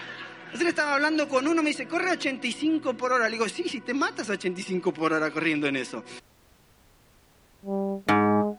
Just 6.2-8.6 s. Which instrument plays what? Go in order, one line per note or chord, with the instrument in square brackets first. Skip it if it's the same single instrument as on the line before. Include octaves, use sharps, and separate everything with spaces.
[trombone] G3
[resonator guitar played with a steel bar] G#2 [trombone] G#3